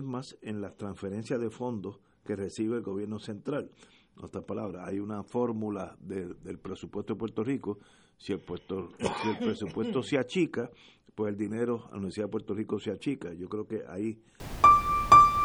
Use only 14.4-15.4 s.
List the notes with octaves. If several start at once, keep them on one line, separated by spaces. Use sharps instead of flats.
D6
D6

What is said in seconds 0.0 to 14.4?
más en las transferencias de fondos que recibe el gobierno central. En otras palabras, hay una fórmula del presupuesto de Puerto Rico. Si el, puesto, si el presupuesto se achica, pues el dinero a la Universidad de Puerto Rico se achica. Yo creo que ahí